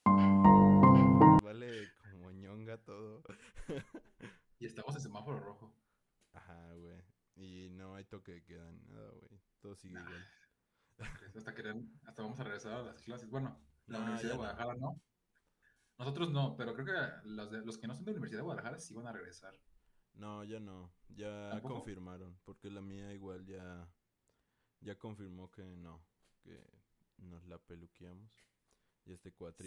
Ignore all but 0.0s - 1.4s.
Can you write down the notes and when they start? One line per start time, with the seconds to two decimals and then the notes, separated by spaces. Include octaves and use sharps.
0.06 G2 C6
0.44 G1 A#5
0.83 C3 C6
1.21 D#3 A#5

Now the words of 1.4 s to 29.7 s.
vale como ñonga todo. Y estamos en semáforo rojo. Ajá, güey. Y no hay toque de queda ni nada, güey. Todo sigue Nah. igual. Hasta querer, hasta vamos a regresar a las clases. Bueno, la Universidad de no. Guadalajara no. Nosotros no, pero creo que los, de, los que no son de la Universidad de Guadalajara sí van a regresar. No, ya no. Ya ¿Tampoco? confirmaron. Porque la mía igual ya. Ya confirmó que no. Que nos la peluqueamos. Y este cuatro